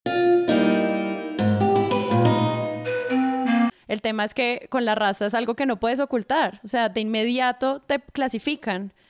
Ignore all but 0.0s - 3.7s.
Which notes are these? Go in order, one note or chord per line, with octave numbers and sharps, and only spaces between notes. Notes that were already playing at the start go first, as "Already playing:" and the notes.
F4
G3 A#3 D#4 E4
G#2
G4
E4
B4
A#2
D#4
B4
C4
A#3